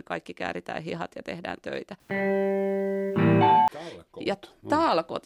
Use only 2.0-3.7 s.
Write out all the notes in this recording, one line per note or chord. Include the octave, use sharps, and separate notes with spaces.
G3
A2 E3 G3 A#3
F#5 A5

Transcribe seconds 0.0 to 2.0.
kaikki kääritään hihat ja tehdään töitä.